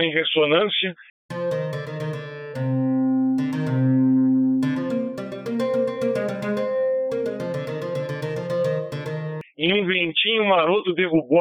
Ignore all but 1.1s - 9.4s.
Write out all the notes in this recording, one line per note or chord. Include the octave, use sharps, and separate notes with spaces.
F3
D#3
D3
D#3
D#3
D3
C3
D3
D#3
C3
D3
F3
A#3
G3
G3
A#3
C4
A#3
C4
A#3
G#3
G3
G#3
C4
A#3
G#3
F3
D3
D#3
F3
D3
D3
D#3
F3
F3
D#3
D3
D#3